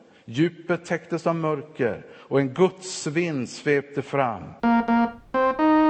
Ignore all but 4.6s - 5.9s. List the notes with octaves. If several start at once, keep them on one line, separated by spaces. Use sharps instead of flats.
A#3
A#3
C4
D#4